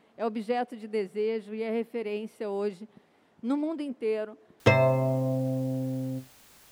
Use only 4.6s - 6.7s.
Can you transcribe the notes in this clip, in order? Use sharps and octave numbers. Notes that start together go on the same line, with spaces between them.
C3 C5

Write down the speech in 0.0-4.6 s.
é objeto de desejo e é referência hoje no mundo inteiro,